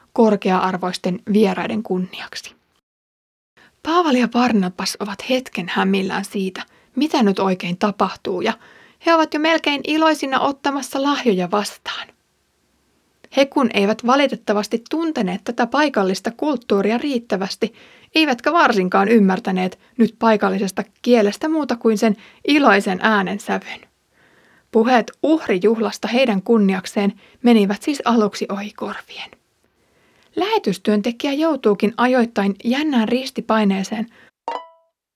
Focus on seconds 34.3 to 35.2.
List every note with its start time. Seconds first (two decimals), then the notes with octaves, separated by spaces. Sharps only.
34.48 A#5
34.51 E5
34.55 B5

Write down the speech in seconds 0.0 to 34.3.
korkea-arvoisten vieraiden kunniaksi. Paavali ja Barnabas ovat hetken hämillään siitä, mitä nyt oikein tapahtuu, ja he ovat jo melkein iloisina ottamassa lahjoja vastaan. He kun eivät valitettavasti tunteneet tätä paikallista kulttuuria riittävästi, eivätkä varsinkaan ymmärtäneet nyt paikallisesta kielestä muuta kuin sen iloisen äänen sävyn. Puheet uhrijuhlasta heidän kunniakseen menivät siis aluksi ohi korvien. Lähetystyöntekijä joutuukin ajoittain jännään ristipaineeseen,